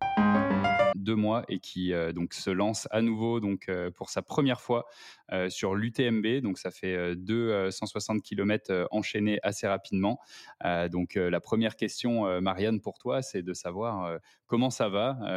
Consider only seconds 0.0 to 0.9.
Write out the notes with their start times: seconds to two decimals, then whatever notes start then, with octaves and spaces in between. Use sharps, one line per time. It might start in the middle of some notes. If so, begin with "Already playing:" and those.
0.02 G5
0.17 G#2
0.35 C#4
0.50 G2
0.64 F5
0.79 D5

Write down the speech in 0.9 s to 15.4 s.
deux mois et qui euh, se lance à nouveau donc euh, pour sa première fois euh, sur l'UTMB. Donc ça fait deux 160 km enchaînés assez rapidement. donc la première question, Marianne, pour toi, c'est de savoir comment ça va